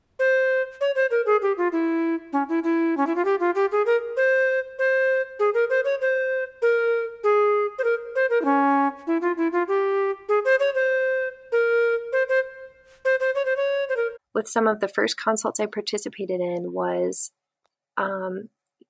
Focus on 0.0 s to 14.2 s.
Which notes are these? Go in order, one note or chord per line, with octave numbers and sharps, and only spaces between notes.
C5
C#5
C5
A#4
G#4
G4
F4
E4
C#4
E4
E4
C#4
E4
F4
G4
F4
G4
G#4
A#4
C5
C5
G#4
A#4
C5
C#5
C5
A#4
G#4
C5
A#4
C5
A#4
E4
C#4
E4
F4
E4
F4
G4
G#4
C5
C#5
C5
A#4
C5
C5
C5
C5
C#5
C5
C#5
C5
A#4